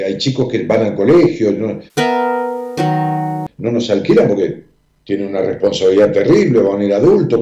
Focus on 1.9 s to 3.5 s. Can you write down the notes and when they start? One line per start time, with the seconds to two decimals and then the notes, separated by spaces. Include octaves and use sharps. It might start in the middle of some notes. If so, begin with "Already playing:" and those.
1.97 B3 A#4 B4 E5
2.77 D#3 F#3 F#4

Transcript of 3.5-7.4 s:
no, nos alquilan porque tienen una responsabilidad terrible, van a ir adultos,